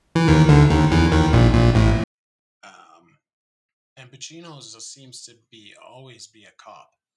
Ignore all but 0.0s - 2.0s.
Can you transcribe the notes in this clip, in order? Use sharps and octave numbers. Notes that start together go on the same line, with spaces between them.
E3
D#2 D#3
D2 D3
D#2 D#3
E2 E3
D#2 D#3
A#1 A#2
A#1 A#2
A1 A2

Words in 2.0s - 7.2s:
Um, and Pacino's just seems to be always be a cop.